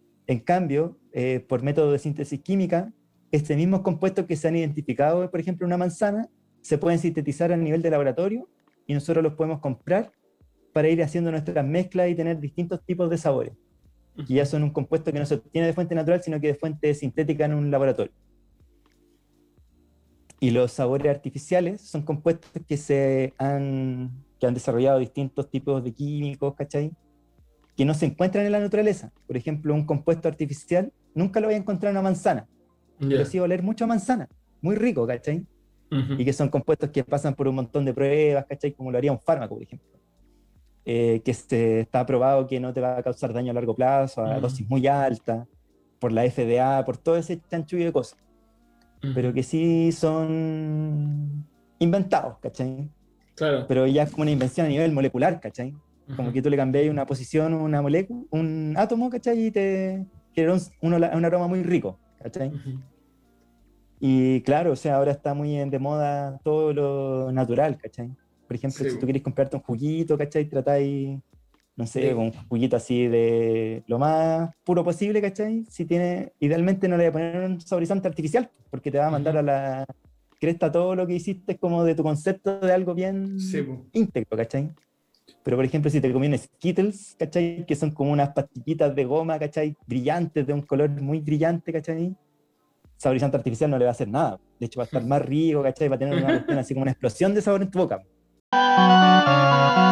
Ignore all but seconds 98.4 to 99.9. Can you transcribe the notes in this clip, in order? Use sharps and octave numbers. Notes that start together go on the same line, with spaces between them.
B3 G5
F#3
F#5
D4
C#3 F5
B3
F#3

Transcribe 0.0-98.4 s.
En cambio, eh, por método de síntesis química, este mismos compuestos que se han identificado, por ejemplo, en una manzana, se pueden sintetizar a nivel de laboratorio y nosotros los podemos comprar para ir haciendo nuestras mezclas y tener distintos tipos de sabores. Que ya son un compuesto que no se obtiene de fuente natural, sino que de fuente sintética en un laboratorio. Y los sabores artificiales son compuestos que se han, que han desarrollado distintos tipos de químicos, ¿cachai? Que no se encuentran en la naturaleza. Por ejemplo, un compuesto artificial nunca lo voy a encontrar en una manzana. Yeah. Pero sí va a oler mucho a manzana. Muy rico, ¿cachai? Uh -huh. y que son compuestos que pasan por un montón de pruebas, ¿cachai? Como lo haría un fármaco, por ejemplo. Eh, que se, está probado que no te va a causar daño a largo plazo, a uh -huh. dosis muy alta, por la FDA, por todo ese chanchullo de cosas. Uh -huh. Pero que sí son inventados, ¿cachai? Claro. Pero ya es como una invención a nivel molecular, ¿cachai? Como que tú le cambias una posición, una molécula, un átomo, ¿cachai? Y te genera un, un, un aroma muy rico, ¿cachai? Y claro, o sea, ahora está muy de moda todo lo natural, ¿cachai? Por ejemplo, sí. si tú quieres comprarte un juguito, ¿cachai? Tratáis, no sé, sí. un juguito así de lo más puro posible, ¿cachai? Si tiene, idealmente no le voy a poner un saborizante artificial, porque te va a mandar a la cresta todo lo que hiciste como de tu concepto de algo bien sí. íntegro, ¿cachai? Pero, por ejemplo, si te comí Skittles, ¿cachai? Que son como unas pastillitas de goma, ¿cachai? Brillantes, de un color muy brillante, ¿cachai? Saborizante artificial no le va a hacer nada. De hecho, va a estar más rico, ¿cachai? Va a tener una así como una explosión de sabor en tu boca.